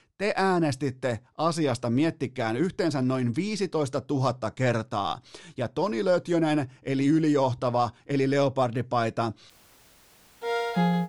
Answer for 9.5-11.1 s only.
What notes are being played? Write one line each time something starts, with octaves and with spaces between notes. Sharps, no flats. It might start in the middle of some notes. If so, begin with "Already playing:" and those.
A#4 F5
F3 G#4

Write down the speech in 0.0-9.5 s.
te äänestitte asiasta, miettikään, yhteensä noin 15 000 kertaa. Ja Toni Lötjönen, eli ylijohtava, eli leopardipaita,